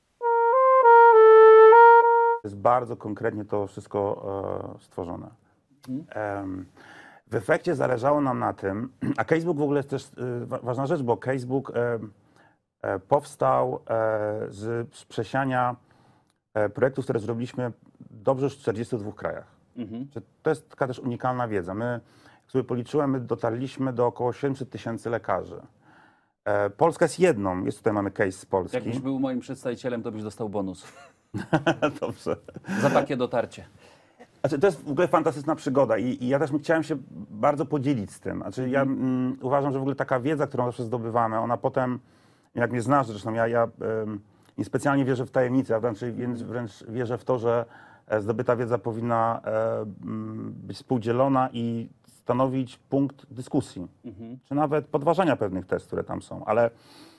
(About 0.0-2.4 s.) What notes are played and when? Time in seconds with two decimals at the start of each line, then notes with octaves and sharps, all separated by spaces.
0.23 A#4
0.53 C5
0.83 A#4
1.13 A4
1.73 A#4
2.02 A#4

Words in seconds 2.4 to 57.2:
jest bardzo konkretnie to wszystko e, stworzone. Em, w efekcie zależało nam na tym, a Casebook w ogóle jest też y, wa- ważna rzecz, bo e, powstał e, z, z przesiania e, projektów, które zrobiliśmy dobrze już w 42 krajach. Że To jest taka też unikalna wiedza. My, jak sobie policzyłem, my dotarliśmy do około 700 tysięcy lekarzy. E, Polska jest jedną, jest tutaj mamy case z Polski. Jakbyś był moim przedstawicielem, to byś dostał bonus Dobrze. za takie dotarcie. Znaczy, to jest w ogóle fantastyczna przygoda i, i ja też chciałem się bardzo podzielić z tym. Znaczy, ja mm, uważam, że w ogóle taka wiedza, którą zawsze zdobywamy, ona potem, jak mnie znasz zresztą, ja, ja niespecjalnie wierzę w tajemnicę, a wręcz, wręcz wierzę w to, że e, zdobyta wiedza powinna e, mm, być współdzielona i stanowić punkt dyskusji, czy nawet podważania pewnych test, które tam są. Ale